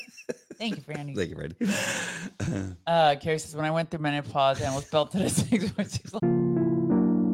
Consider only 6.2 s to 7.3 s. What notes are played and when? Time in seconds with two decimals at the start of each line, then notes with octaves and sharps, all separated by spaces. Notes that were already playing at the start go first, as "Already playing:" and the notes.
6.22 C#3 F3 A#3 F4
6.57 E4
6.90 F#3 A#3 D4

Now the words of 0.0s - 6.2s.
Thank you, Franny. thank you, Fred. Uh, Carrie says, when I went through menopause, I almost belted a six foot six